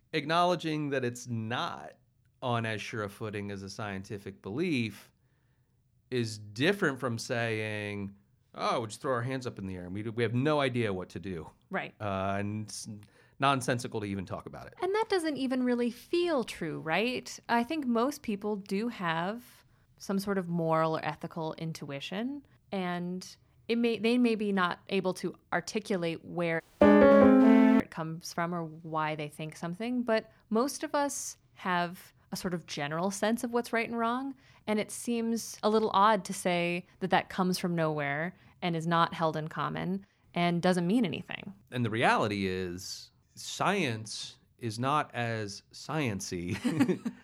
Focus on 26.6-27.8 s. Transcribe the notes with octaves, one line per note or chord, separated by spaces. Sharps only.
G#3 D4
C#4
G#3
C4
A3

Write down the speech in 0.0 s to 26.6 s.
acknowledging that it's not on as sure a footing as a scientific belief is different from saying, oh, we'll just throw our hands up in the air and we, we have no idea what to do. Right. Uh, and it's nonsensical to even talk about it. And that doesn't even really feel true, right? I think most people do have some sort of moral or ethical intuition and it may they may be not able to articulate where